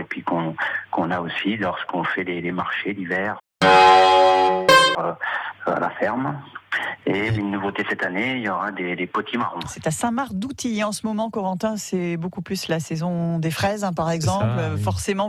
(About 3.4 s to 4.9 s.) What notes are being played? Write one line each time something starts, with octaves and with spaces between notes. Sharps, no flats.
F#2
C5